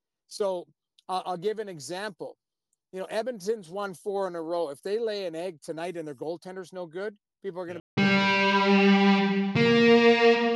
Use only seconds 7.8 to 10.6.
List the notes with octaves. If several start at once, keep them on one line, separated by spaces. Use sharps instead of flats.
G3
A#3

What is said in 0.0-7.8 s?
So uh, I'll give an example. You know, Edmonton's won four in a row. If they lay an egg tonight and their goaltender's no good, people are going to